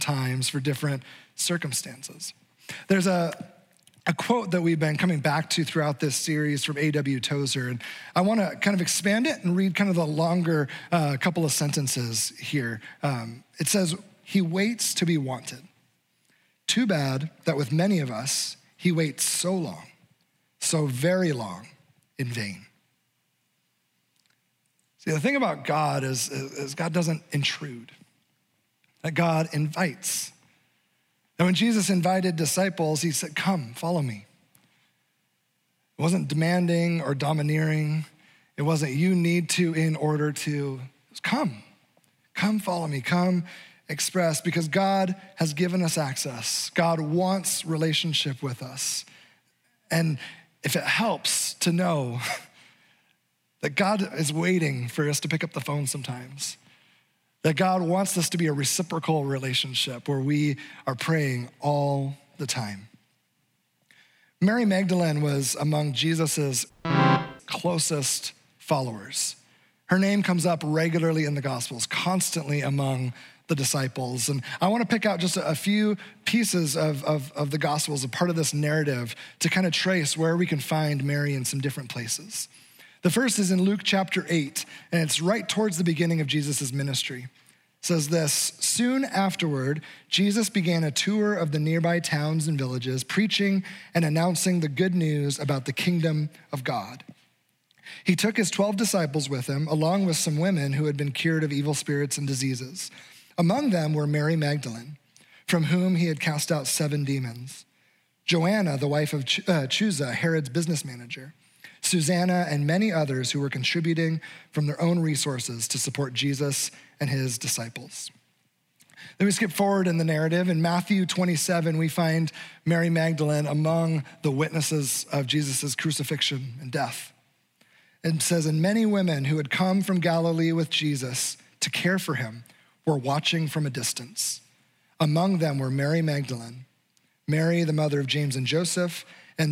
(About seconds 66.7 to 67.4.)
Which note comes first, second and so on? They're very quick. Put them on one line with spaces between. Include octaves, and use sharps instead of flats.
E3 C#3 G3 C4